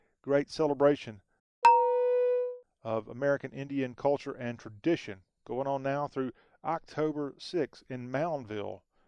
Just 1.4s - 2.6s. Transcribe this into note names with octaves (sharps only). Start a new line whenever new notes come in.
B4 A#5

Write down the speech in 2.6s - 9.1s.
of American Indian culture and tradition going on now through October 6th in Moundville.